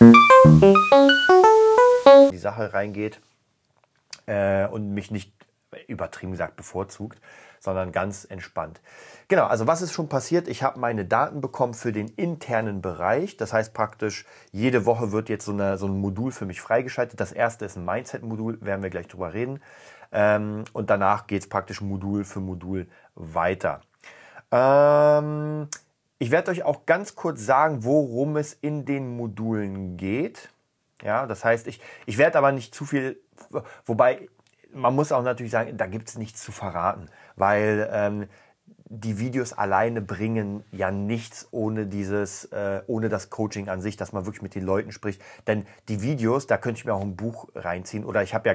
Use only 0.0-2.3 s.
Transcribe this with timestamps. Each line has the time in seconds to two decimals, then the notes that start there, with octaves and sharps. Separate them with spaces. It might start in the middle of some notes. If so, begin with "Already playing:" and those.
0.01 A#2
0.14 D6
0.30 C5
0.45 D#2
0.62 G3
0.75 D#6
0.92 C#4
1.09 F#6
1.29 F#4
1.44 A4
1.78 B4
2.06 C#4